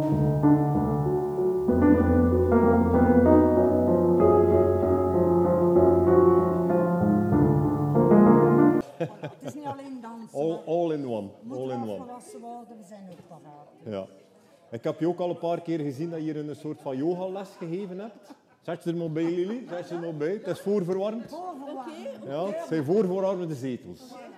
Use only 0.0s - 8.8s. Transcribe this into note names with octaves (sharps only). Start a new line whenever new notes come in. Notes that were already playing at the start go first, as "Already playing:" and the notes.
Already playing: D3 D#4
D2
D3 D4
D2
F#3
F#3
F2 B3
D4
B3
F2
F#3 B3
A#3
F2
A#3
F2 B3
F#3 D#4
F#2 B3
F3
F#2 G#4
F#2
F#2
F3
F3
F#2
F3 F#4
F3
F3 F4
G#2
D2 D4
D3
F3 A#3
G#3
D3 A#3
F4
D4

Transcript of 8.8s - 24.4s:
Voilà. Het is niet alleen dansen. All, all in one. Moet all in one. afgewassen worden, we zijn ook paraat. Ja. Ik heb je ook al een paar keer gezien dat je hier een soort van yogales gegeven hebt. Zet je er nog bij, Lili? Zet je er nog bij? Het is voorverwarmd. Voorverwarmd. Ja, het zijn voorverwarmde zetels.